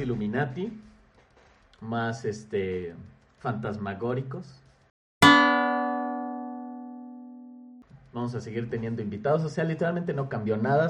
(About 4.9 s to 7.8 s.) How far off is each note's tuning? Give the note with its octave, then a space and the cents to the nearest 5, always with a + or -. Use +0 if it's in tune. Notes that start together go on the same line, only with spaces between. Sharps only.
B3 +0 D4 -30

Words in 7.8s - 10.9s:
Vamos a seguir teniendo invitados, o sea, literalmente no cambió nada,